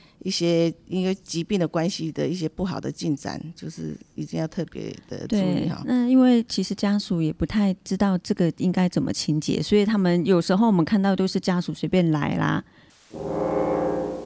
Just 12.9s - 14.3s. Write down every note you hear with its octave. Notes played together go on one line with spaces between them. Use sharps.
A#1 D#2 G#2